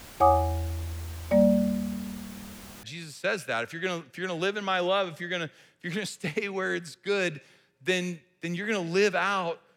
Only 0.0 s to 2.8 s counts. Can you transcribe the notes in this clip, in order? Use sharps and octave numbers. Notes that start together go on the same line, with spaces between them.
E2 C#5 F#5 G#5 D6 D#6
G3 A#3 D5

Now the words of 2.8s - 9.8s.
Jesus says that. If you're gonna, if you're gonna live in my love, if you're gonna, if you're gonna stay where it's good, then, then you're gonna live out